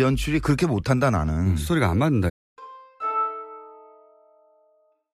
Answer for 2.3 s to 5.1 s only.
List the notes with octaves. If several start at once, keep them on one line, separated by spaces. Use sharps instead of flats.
C5
D#4 A4 E5 E6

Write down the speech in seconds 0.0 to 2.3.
연출이 그렇게 못한다 나는. 스토리가 안 맞는다